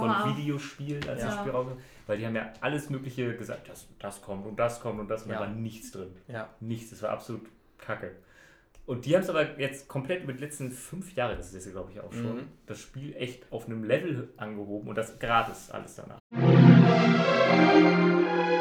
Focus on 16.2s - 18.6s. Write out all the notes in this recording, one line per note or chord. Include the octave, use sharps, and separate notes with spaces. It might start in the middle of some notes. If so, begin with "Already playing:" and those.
C3 E3 F3 A#3
A#3 G4 E5 F5
C5 C#5 E5
F3 D#4 G4 F5 G5 C7
F4
B4 G#5